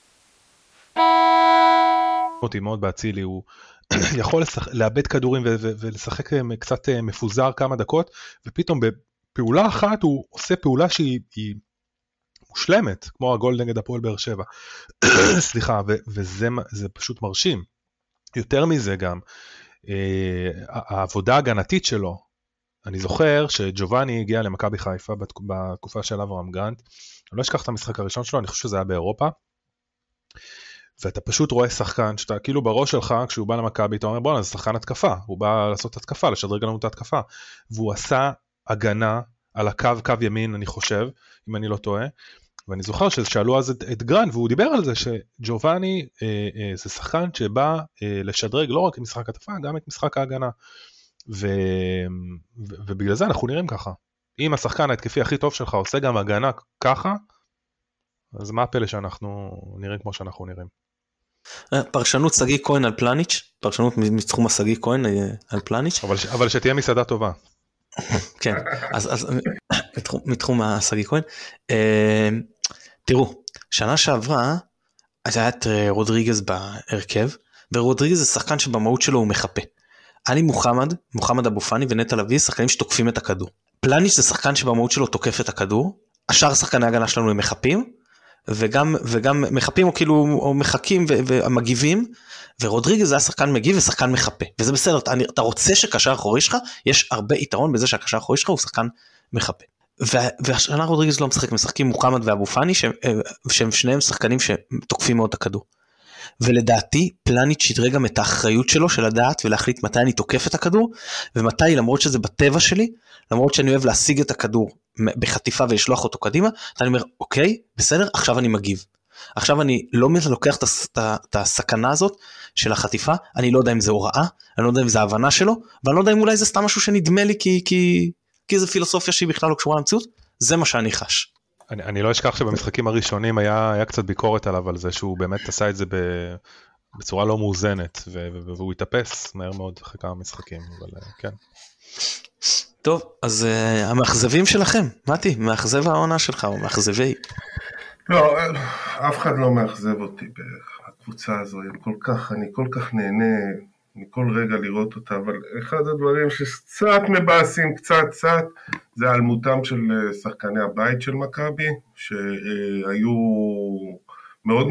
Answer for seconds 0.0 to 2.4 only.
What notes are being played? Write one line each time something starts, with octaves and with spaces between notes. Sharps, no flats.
E4 F#5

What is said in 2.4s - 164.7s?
אותי מאוד באצילי הוא יכול לשח... לאבד כדורים ו- ו- ולשחק קצת מפוזר כמה דקות ופתאום בפעולה אחת הוא עושה פעולה שהיא היא מושלמת כמו הגול נגד הפועל באר שבע. סליחה ו- וזה פשוט מרשים. יותר מזה גם אה, העבודה ההגנתית שלו אני זוכר שג'ובאני הגיע למכבי חיפה בתקופה של אברהם גרנט אני לא אשכח את המשחק הראשון שלו אני חושב שזה היה באירופה ואתה פשוט רואה שחקן שאתה כאילו בראש שלך כשהוא בא למכבי אתה אומר בואנה זה שחקן התקפה הוא בא לעשות התקפה לשדרג לנו את ההתקפה והוא עשה הגנה על הקו, קו ימין אני חושב, אם אני לא טועה. ואני זוכר ששאלו אז את, את גרן והוא דיבר על זה שג'ובאני אה, אה, זה שחקן שבא אה, לשדרג לא רק את משחק התקפה, גם את משחק ההגנה. ו, ו, ובגלל זה אנחנו נראים ככה. אם השחקן ההתקפי הכי טוב שלך עושה גם הגנה ככה, אז מה הפלא שאנחנו נראים כמו שאנחנו נראים. אה, פרשנות שגיא כהן על פלניץ', פרשנות מתחום השגיא כהן אה, על פלניץ'. אבל, אבל שתהיה מסעדה טובה. כן, אז, אז מתחום, מתחום השגיא כהן. אה, תראו, שנה שעברה היה את רודריגז בהרכב, ורודריגז זה שחקן שבמהות שלו הוא מחפה. עלי מוחמד, מוחמד אבו פאני ונטע לביא שחקנים שתוקפים את הכדור. פלניץ' זה שחקן שבמהות שלו תוקף את הכדור, השאר שחקני ההגנה שלנו הם מחפים, וגם וגם מחפים או כאילו או מחכים ומגיבים ורודריגז היה שחקן מגיב ושחקן מחפה וזה בסדר אתה, אתה רוצה שקשר אחורי שלך יש הרבה יתרון בזה שהקשר האחורי שלך הוא שחקן מחפה. והשנה רודריגז לא משחק משחקים מוחמד ואבו פאני שהם, שהם שניהם שחקנים שתוקפים מאוד את הכדור. ולדעתי פלניץ' שדרג גם את האחריות שלו של לדעת ולהחליט מתי אני תוקף את הכדור ומתי למרות שזה בטבע שלי למרות שאני אוהב להשיג את הכדור בחטיפה ולשלוח אותו קדימה אני אומר אוקיי בסדר עכשיו אני מגיב. עכשיו אני לא לוקח את הסכנה הזאת של החטיפה אני לא יודע אם זה הוראה אני לא יודע אם זה הבנה שלו ואני לא יודע אם אולי זה סתם משהו שנדמה לי כי כי כי זה פילוסופיה שהיא בכלל לא קשורה למציאות זה מה שאני חש. אני, אני לא אשכח שבמשחקים הראשונים היה, היה קצת ביקורת עליו על זה שהוא באמת עשה את זה ב, בצורה לא מאוזנת והוא התאפס מהר מאוד אחרי כמה משחקים אבל אה, כן. טוב אז uh, המאכזבים שלכם מתי מאכזב העונה שלך או מאכזבי. לא אף אחד לא מאכזב אותי בקבוצה הזו כל כך אני כל כך נהנה מכל רגע לראות אותה, אבל אחד הדברים שקצת מבאסים, קצת קצת, זה היעלמותם של אה, שחקני הבית של מכבי, שהיו מאוד